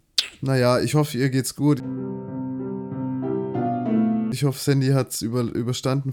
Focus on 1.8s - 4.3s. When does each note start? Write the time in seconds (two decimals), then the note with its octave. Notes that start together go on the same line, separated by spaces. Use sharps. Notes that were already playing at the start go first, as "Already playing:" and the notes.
Already playing: C3 G3 B4
1.97 G3
2.28 C3
2.59 G3
2.91 C3
3.22 G3 E4 G4
3.54 B2 D4 F4
3.86 A3 E4